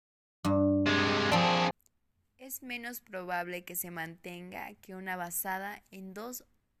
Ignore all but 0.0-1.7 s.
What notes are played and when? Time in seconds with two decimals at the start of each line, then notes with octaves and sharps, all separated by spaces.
0.45 G2
0.87 C3 G#3
1.32 F3 C4 D4 G#4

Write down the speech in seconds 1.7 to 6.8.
es menos probable que se mantenga que una basada en dos